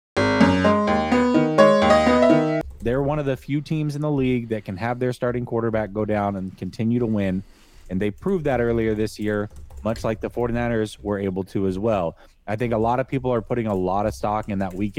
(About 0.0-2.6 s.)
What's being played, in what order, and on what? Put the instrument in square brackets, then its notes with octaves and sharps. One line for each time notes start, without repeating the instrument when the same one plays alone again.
[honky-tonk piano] G#1
F#2
G#3
D#2
B3
D#3
G#3 C#5
D#2
D#5
B3
E5
D#3